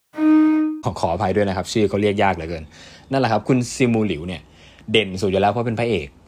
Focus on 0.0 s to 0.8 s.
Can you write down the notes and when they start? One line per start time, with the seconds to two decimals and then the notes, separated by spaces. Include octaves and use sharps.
0.16 D#4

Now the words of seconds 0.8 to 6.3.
ขออภัยด้วยนะครับ ชื่อเขาเรียกยากเหลือเกินนั่นแหละครับ คุณซิโมหลิวเนี่ยเด่นสุดอยู่แล้วเพราะเป็นพระเอก